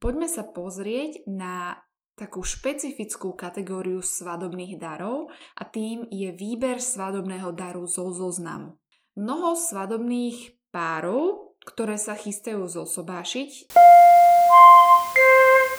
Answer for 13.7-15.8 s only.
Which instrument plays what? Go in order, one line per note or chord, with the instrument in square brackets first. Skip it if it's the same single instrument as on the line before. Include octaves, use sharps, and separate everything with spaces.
[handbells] F5
[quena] C6
[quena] C5 [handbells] C7